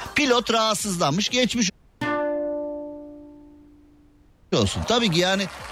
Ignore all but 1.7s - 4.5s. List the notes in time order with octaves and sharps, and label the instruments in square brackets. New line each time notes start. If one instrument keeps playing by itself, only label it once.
[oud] D4 F4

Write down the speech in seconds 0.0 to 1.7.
Pilot rahatsızlanmış geçmiş